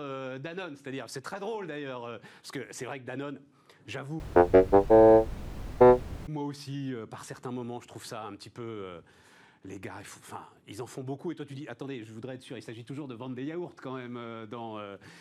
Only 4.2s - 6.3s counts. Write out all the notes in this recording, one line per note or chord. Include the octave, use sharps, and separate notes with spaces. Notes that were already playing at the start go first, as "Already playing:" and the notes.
F2
F#2
G2
A2
B2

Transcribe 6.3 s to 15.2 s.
moi aussi, par certains moments, je trouve ça un petit peu les gars, enfin, ils en font beaucoup. Et toi, tu dis, attendez, je voudrais être sûr, il s'agit toujours de vendre des yaourts quand même euh, dans euh,